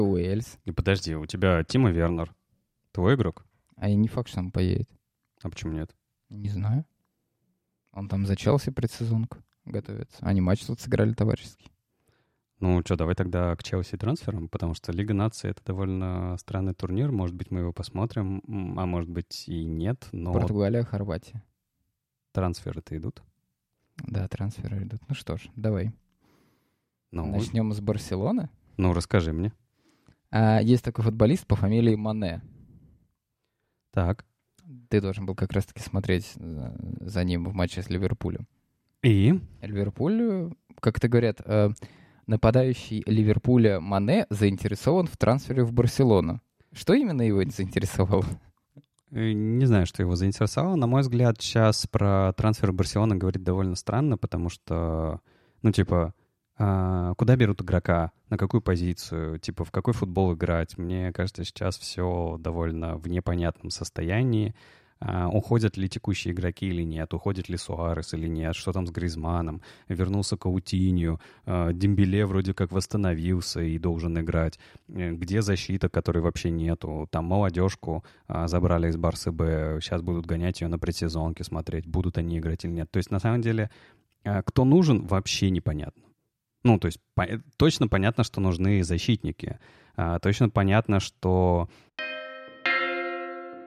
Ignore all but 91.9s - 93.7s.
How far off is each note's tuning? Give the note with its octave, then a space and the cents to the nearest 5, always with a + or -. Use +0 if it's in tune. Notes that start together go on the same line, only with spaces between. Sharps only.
C4 +0 D#5 +0
C4 +30 F4 +0 C5 -10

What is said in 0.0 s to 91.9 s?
Уэльс. И подожди, у тебя Тима Вернер. Твой игрок? А я не факт, что он поедет. А почему нет? Не знаю. Он там за Челси предсезонку готовится. Они матч тут сыграли товарищеский. Ну что, давай тогда к Челси трансферам, потому что Лига наций— это довольно странный турнир. Может быть, мы его посмотрим, а может быть и нет, но... Португалия, Хорватия. Трансферы-то идут? Да, трансферы идут. Ну что ж, давай. Ну, Начнем с Барселоны. Ну, расскажи мне. А, есть такой футболист по фамилии Мане. Так. Ты должен был как раз-таки смотреть за ним в матче с Ливерпулем. И? Ливерпуль, как это говорят, э, нападающий Ливерпуля Мане заинтересован в трансфере в Барселону. Что именно его заинтересовало? Э, не знаю, что его заинтересовало. На мой взгляд, сейчас про трансфер Барселоны говорить довольно странно, потому что, ну, типа, а, куда берут игрока, на какую позицию, типа, в какой футбол играть. Мне кажется, сейчас все довольно в непонятном состоянии. А, уходят ли текущие игроки или нет, уходит ли Суарес или нет, что там с Гризманом, вернулся Каутинью, а, Дембеле вроде как восстановился и должен играть, э, где защита, которой вообще нету, там молодежку а, забрали из Барсы Б, сейчас будут гонять ее на предсезонке, смотреть, будут они играть или нет. То есть на самом деле кто нужен, вообще непонятно. Ну, то есть по- точно понятно, что нужны защитники. А, точно понятно, что